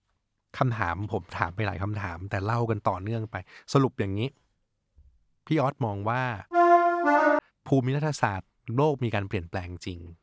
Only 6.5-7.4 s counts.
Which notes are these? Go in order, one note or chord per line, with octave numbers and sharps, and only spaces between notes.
F4
D4
D#4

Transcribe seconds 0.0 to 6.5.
คำถามผมถามไปหลายคำถาม แต่เล่ากันต่อเนื่องไปสรุปอย่างนี้พี่ยอดมองว่า